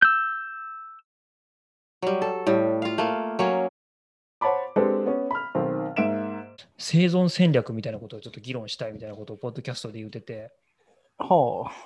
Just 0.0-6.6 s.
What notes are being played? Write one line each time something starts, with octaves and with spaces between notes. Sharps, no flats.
E6 G6
F#3 G3
A4
A2 G3
F4 F5
A3 A#3
F#3 A#3 C#4
C5 C#5 F#5 A5 B5 D6
G#3 C4 D4 G4 A4 B4
B3 C#4
B5 F6
B1 D#3 C4
G#2 A#3 E5 D7 E7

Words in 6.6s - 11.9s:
生存戦略みたいなことをちょっと議論したいみたいなことを、ポッドキャストで言ってて、は